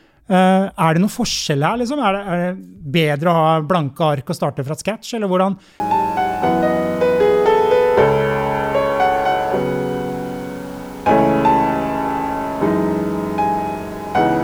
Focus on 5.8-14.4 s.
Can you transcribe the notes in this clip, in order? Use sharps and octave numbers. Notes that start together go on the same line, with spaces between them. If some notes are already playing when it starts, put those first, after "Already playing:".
Already playing: G#2 F#3 G#5
A5
F#5
F#2 E3 B3 F#5
D#5
B4
G#4
A4
B4
C#2 C#3 G#3 C#4 A4
C#5
F#5
F#5
C#3 F#3 B3
C#2 C#3 E3 A3 C#4 G#5
A5
F#2 E3 G#3 D#4
G#5
C#2 C#3 E3 B3 D#4 F#5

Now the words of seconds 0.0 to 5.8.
Er det noen forskjell her, liksom? Er det, er det bedre å ha blanke ark og starte fra scratch, eller hvordan?